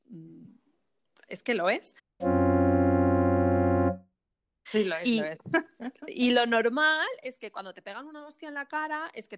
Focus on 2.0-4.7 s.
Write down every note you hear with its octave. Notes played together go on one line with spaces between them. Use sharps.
F#2 C4 C#4 F4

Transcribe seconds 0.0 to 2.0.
Mm, es que lo es.